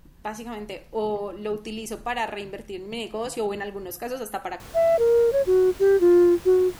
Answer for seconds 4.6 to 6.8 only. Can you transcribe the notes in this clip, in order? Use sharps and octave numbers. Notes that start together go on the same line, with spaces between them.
E5
A#4
C#5
F#4
G4
F4
F#4